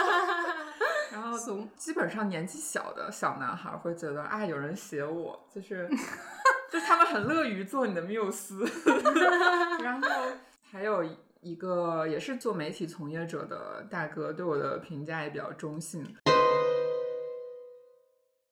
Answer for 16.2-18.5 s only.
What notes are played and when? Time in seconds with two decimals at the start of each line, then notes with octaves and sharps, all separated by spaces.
16.26 B4 C5 D#5 C6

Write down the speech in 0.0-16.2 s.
然后从基本上年纪小的小男孩会觉得啊，有人写我，就是就他们很乐于做你的缪斯。然后还有一个也是做媒体从业者的大哥，对我的评价也比较中性。